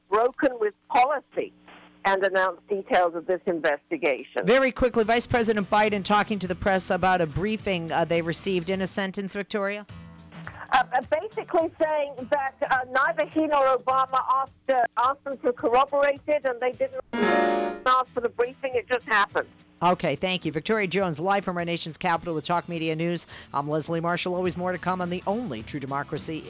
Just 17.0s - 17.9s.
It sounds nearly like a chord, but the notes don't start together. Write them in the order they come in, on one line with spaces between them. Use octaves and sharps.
A#3 G#3 F#3 F4 D4